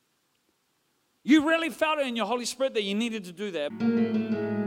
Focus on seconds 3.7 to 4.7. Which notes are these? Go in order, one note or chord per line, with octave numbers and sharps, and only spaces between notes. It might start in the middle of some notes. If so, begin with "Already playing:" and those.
Already playing: A2 F#3
A#3
A3
A3
A2 F#3 G#3